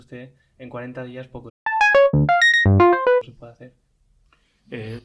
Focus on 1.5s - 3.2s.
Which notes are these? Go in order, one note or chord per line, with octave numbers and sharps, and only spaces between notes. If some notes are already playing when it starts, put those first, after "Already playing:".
A5
G#5
C#5
D2
F5
A#6
A#6
G2
F4
C5
B4